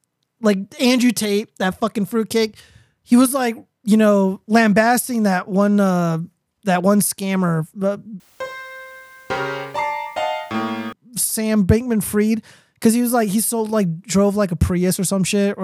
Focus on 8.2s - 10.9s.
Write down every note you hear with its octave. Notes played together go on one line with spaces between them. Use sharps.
C5
C#3 C#4 G4 A#4 C5
D5 A5 A#5 D6 C7
D#5 F5 F#5 A5
A2 A#3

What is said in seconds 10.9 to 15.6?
Sam Bankman Fried, because he was like, he sold like drove like a Prius or some shit or